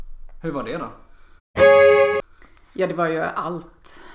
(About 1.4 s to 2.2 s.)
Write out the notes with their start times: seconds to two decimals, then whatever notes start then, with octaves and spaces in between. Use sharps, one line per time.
1.57 G#4 C#5